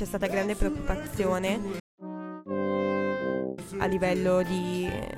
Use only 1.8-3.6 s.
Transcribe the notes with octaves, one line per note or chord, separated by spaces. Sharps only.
F#3 D#4
G1 G2 C4 C5
C2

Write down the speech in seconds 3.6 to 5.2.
a livello di